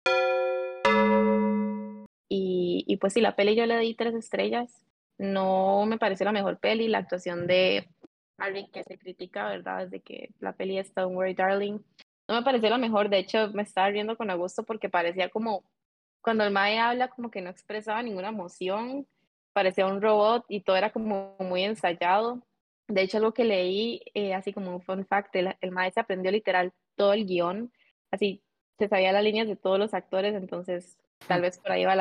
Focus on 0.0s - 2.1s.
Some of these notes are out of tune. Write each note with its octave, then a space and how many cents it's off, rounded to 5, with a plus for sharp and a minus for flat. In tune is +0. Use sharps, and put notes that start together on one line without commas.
F#4 +0 C5 +0 F#5 +25
G#3 +0 A4 +0 C#5 +0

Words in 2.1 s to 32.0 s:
Y, y pues sí, la peli yo le di tres estrellas. No me pareció la mejor peli. La actuación de Harry que se critica, ¿verdad? Desde que la peli es Don't Worry Darling no me pareció lo mejor, de hecho me estaba riendo con gusto porque parecía como, cuando el Mae habla como que no expresaba ninguna emoción, parecía un robot y todo era como muy ensayado. De hecho, algo que leí, eh, así como un fun fact, el, el Mae se aprendió literal todo el guion, así se sabía las líneas de todos los actores, entonces tal vez por ahí va el